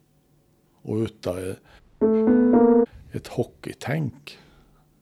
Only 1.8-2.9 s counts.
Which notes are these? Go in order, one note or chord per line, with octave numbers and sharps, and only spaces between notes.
A3
B3
A#3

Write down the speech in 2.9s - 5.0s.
ett hockeytänk.